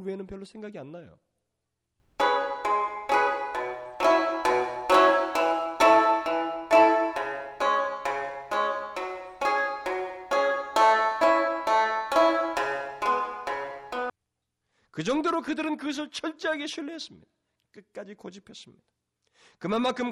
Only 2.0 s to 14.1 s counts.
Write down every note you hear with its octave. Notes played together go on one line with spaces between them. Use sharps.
C#4 G#4 B4
G#3
C#4 G#4 B4
B2
F#3 C#4 E4
B2
F#3 C#4 E4
E3
A3 E4 A4
E3
A3 E4 A4
C#3
G#3 C#4
C#3
G#3 C#4
F#3
C#4 G#4
F#3
C#4 G#4
A3
C#4 E4
A3
C#4 E4
C#3
G#3 B3
C#3
B3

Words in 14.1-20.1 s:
그 정도로 그들은 그것을 철저하게 신뢰했습니다. 끝까지 고집했습니다. 그만큼